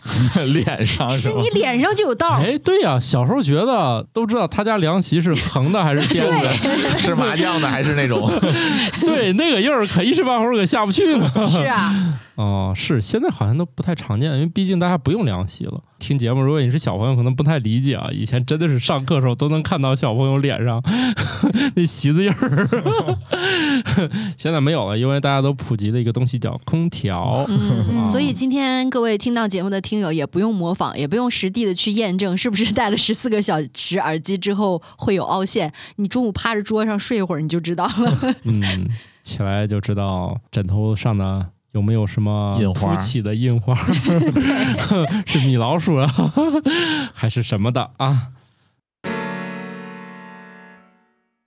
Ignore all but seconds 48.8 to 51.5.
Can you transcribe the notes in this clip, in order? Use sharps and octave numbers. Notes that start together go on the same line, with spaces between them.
D3 F#3 A3 A#3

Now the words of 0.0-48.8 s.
脸上是是你脸上就有道儿。哎，对呀、小时候觉得都知道他家凉席是横的还是 偏的，是麻将的还是那种？对，那个印儿可一时半会儿可下不去呢。是啊，哦，是，现在好像都不太常见，因为毕竟大家不用凉席了。听节目，如果你是小朋友，可能不太理解啊。以前真的是上课的时候都能看到小朋友脸上那席子印儿，现在没有了，因为大家都普及了一个东西叫空调。嗯，啊所以今天各位听到节目的听友也不用模仿，也不用实地的去验证是不是戴了十四个小时耳机之后会有凹陷。你中午趴着桌上睡一会儿你就知道了。嗯，起来就知道枕头上的有没有什么凸起的印花，是米老鼠啊，还是什么的啊？